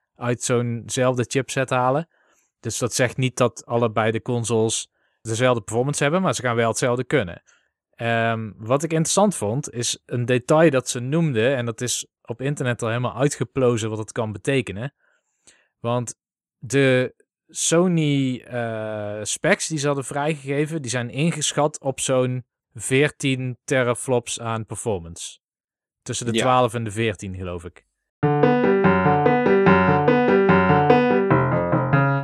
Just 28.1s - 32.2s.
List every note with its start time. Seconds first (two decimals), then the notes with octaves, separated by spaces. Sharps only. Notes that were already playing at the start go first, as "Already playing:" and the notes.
28.23 D3
28.43 B3
28.64 G3
28.84 F#2
29.05 D3
29.26 B3
29.46 G3
29.66 F#2
29.88 D3
30.08 B3
30.28 G3
30.49 F#2
30.69 D3
30.90 B3
31.10 G3
31.31 F1
31.52 F2
31.72 F1
31.93 C#3